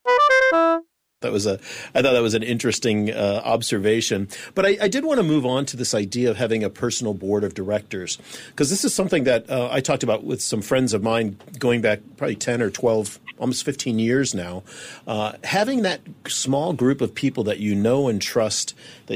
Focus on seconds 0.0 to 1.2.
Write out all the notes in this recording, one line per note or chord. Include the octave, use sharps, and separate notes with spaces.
B4
D5
C5
C5
E4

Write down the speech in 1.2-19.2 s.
that was a I thought that was an interesting uh, observation. But I, I, did want to move on to this idea of having a personal board of directors because this is something that uh, I talked about with some friends of mine going back probably ten or twelve. Almost 15 years now, uh, having that small group of people that you know and trust that